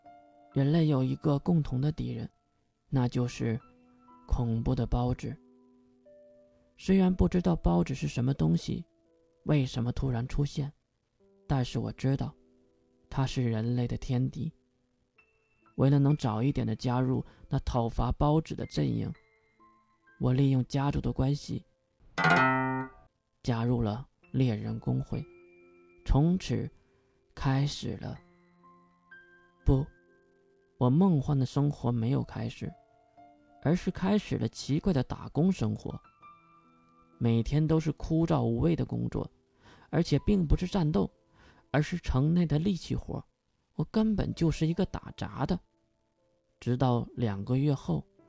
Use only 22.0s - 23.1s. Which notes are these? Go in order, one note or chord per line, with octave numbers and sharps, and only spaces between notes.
F2
E2
F2
C3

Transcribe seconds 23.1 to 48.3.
加入了猎人公会，从此开始了。不，我梦幻的生活没有开始。而是开始了奇怪的打工生活。每天都是枯燥无味的工作，而且并不是战斗，而是城内的力气活。我根本就是一个打杂的。直到两个月后，